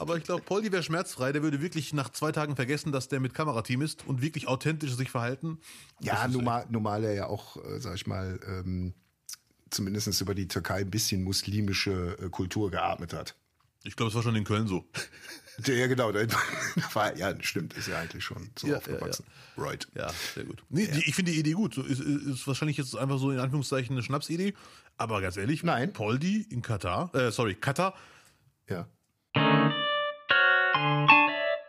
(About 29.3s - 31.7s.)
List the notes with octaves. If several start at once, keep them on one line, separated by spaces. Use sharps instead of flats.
D3 D#3 A3 C#4 D#4
D5
F#4 C5 C#5 F6
D3 G#5 C6
D4 G#5 A5 C#6
C#5 D5 E5